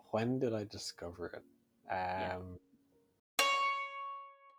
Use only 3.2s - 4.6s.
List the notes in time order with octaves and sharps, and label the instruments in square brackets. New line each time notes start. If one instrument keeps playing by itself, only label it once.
[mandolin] C#5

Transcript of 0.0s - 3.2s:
when did I discover it? Yeah. Um,